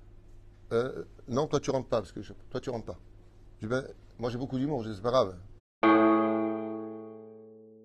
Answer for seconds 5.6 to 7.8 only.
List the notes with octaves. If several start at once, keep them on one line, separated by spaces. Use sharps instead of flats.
A2 G#4 G5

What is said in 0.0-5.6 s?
euh, non, toi tu rentres pas, parce que toi tu rentres pas. Ben, moi j'ai beaucoup d'humour, c'est pas grave.